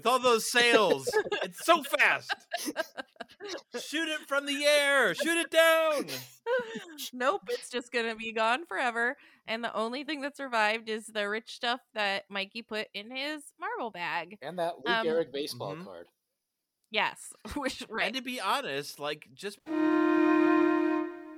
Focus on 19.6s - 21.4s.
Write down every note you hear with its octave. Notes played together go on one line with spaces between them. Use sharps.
D#4 F4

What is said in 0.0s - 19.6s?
all those sails, it's so fast. Shoot it from the air. Shoot it down. nope, it's just gonna be gone forever. And the only thing that survived is the rich stuff that Mikey put in his marble bag. and that Luke Um, Eric baseball Mhm. card. Yes, which right. And to be honest, like just